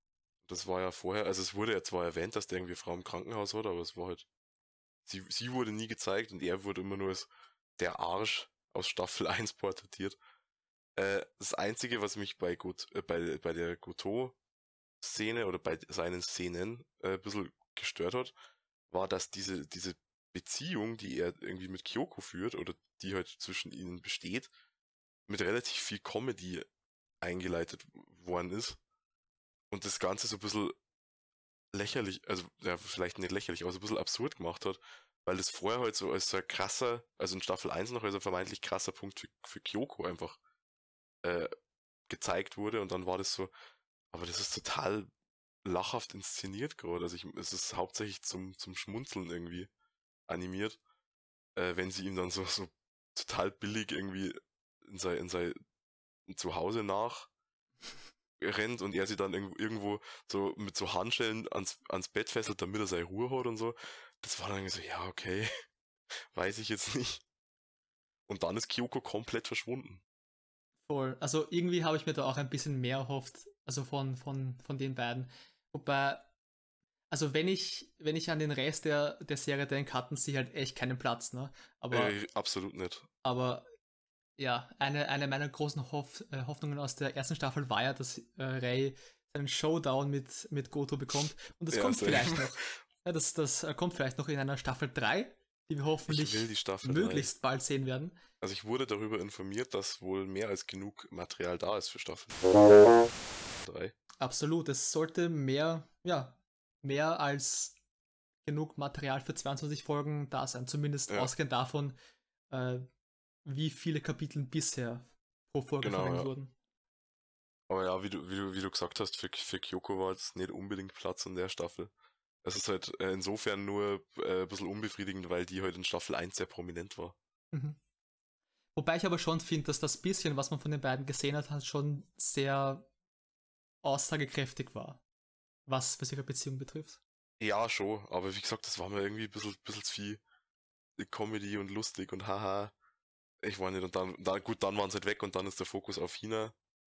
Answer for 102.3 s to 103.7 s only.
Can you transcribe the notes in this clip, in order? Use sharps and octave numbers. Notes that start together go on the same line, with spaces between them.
F#2
G#2
G#2
A#2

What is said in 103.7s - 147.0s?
3. Absolut, es sollte mehr, ja, mehr als genug Material für 22 Folgen da sein, zumindest ja. ausgehend davon, äh, wie viele Kapitel bisher Folge genau, verwendet ja. wurden. Aber ja, wie du, wie du, wie du gesagt hast, für, für Kyoko war es nicht unbedingt Platz in der Staffel. Es ist halt äh, insofern nur äh, ein bisschen unbefriedigend, weil die halt in Staffel 1 sehr prominent war. Mhm. Wobei ich aber schon finde, dass das bisschen, was man von den beiden gesehen hat, halt schon sehr aussagekräftig war, was für ihre Beziehung betrifft. Ja, schon, aber wie gesagt, das war mir irgendwie ein bisschen, bisschen zu viel Comedy und lustig und haha ich war nicht, und dann, dann gut, dann waren sie halt weg und dann ist der Fokus auf China